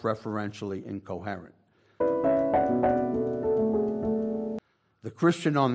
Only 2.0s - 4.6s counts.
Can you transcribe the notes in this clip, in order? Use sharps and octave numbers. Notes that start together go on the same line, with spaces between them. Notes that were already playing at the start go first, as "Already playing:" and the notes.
Already playing: C#4 E4 B4 D5
C#4 C#5 E5
D5 F#5
B2
D5 F#5
B2 A4
A4
A3
G#4
A3 A4